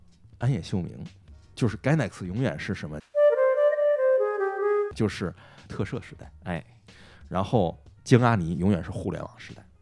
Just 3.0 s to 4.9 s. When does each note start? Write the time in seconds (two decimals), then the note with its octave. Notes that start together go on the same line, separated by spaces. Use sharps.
3.15 D5
3.31 A#4
3.36 C5
3.56 D5
3.71 D#5
3.76 D5
3.97 C5
4.19 G#4
4.39 G4
4.60 G#4